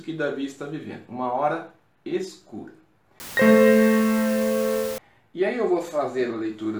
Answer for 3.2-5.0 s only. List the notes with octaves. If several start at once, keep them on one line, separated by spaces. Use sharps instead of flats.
A3 C5 A#6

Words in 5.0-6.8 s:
E aí eu vou fazer a leitura